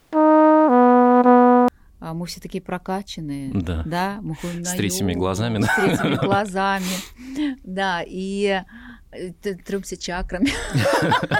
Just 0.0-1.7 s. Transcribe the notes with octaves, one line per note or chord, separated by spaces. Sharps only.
D#4
B3
B3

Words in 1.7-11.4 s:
а, мы все такие прокачанные, Да. да, мы ходим С на третьими йогу, глазами, с да. третьими глазами, да, и э, трёмся чакрами,